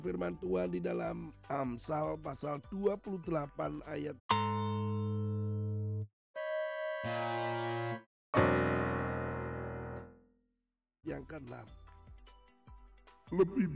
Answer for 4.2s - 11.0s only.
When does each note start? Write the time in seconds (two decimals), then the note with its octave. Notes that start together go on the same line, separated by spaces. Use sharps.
4.31 G#2 A4 A#5 C6
6.36 C#5 D#5 B5 G6
7.05 A#2
8.34 E1 F#3 C4 D4 D#5 C#6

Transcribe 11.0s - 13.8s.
yang ke-6. Lebih